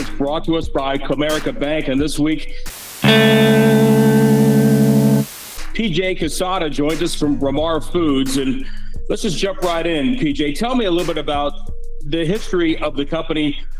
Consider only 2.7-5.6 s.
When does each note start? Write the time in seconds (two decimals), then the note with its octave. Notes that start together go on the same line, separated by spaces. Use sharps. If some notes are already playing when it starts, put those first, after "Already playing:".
3.04 C#2 A3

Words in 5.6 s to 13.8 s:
PJ Quesada joins us from Ramar Foods. And let's just jump right in. PJ, tell me a little bit about the history of the company,